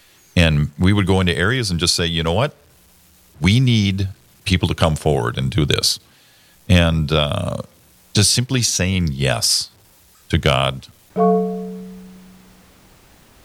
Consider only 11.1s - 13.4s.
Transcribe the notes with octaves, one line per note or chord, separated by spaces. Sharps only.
F#3 A4 F5 C#6